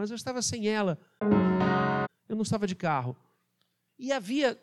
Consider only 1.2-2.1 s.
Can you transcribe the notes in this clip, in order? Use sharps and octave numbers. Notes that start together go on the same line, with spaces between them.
G#3
F#2 F#3
C#3 G#3 D#4 F#4